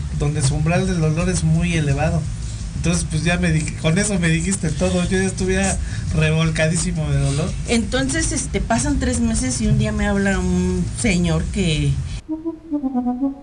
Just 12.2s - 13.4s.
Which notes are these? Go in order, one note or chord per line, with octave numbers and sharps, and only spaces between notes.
D#4
E4
D4
C4
B3
B3
C#4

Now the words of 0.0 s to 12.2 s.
donde su umbral del dolor es muy elevado. Entonces, pues ya me di- con eso me dijiste todo, yo ya estuviera revolcadísimo de dolor. Entonces, este, pasan tres meses y un día me habla un señor que,